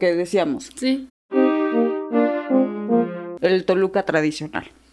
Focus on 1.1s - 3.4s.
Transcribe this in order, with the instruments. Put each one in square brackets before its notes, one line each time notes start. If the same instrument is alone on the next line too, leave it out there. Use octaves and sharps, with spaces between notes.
[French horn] C4 [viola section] D#4 G4
[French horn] A#3
[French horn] A#3 [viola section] D4 F4
[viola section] G#3 [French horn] C4
[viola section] F3 [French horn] A#3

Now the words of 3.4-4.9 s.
el Toluca tradicional.